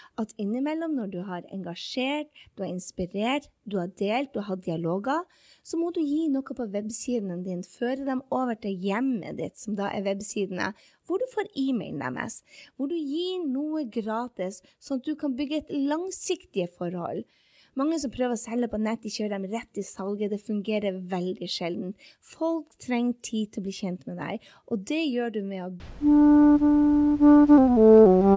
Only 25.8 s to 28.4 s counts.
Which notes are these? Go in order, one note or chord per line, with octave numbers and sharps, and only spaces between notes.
D4
D4
D4
D4
C4
B3
A3
F#3
G3